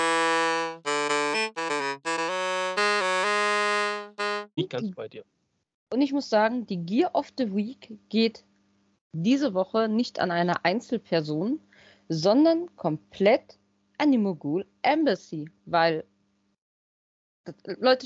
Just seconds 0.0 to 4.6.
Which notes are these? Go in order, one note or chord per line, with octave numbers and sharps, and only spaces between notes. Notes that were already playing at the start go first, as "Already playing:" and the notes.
Already playing: E3
D3
D3
A3
E3
D3
C#3
E3
E3
F#3
G#3
F#3
G#3
G#3